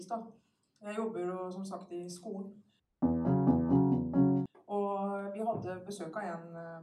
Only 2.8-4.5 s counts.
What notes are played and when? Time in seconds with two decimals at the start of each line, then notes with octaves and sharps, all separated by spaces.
3.02 E2
3.25 C#3 F#3 C#4
3.47 E2
3.69 C#3 F#3 C#4
3.91 E2
4.13 C#3 F#3 C#4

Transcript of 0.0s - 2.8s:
i stad. Jeg jobber jo som sagt i skolen.